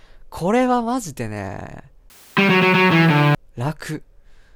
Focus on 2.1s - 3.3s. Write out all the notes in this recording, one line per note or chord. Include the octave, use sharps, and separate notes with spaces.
G3
F#3
F#3
F#3
E3
D3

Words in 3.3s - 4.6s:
楽。